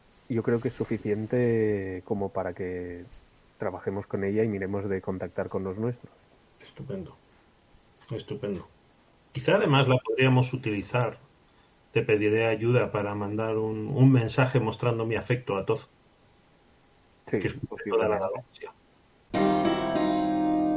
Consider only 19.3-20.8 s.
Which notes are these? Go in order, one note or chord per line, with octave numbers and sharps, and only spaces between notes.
F#2 D#3 G3 C4 D#4 F4
E4 F#4
D#4 F4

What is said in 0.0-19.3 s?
yo creo que es suficiente como para que trabajemos con ella y miremos de contactar con los nuestros. Estupendo. Estupendo. Quizá además la podríamos utilizar. Te pediré ayuda para mandar un, un mensaje mostrando mi afecto a todos. Sí, que es toda la galaxia.